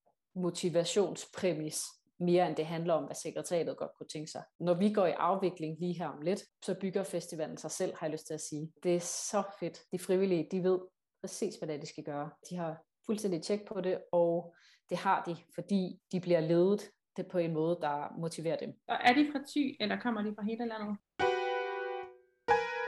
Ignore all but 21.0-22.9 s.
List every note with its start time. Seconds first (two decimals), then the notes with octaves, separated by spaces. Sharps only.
21.19 F#4 G4 B4
22.48 A#4 B4 G#5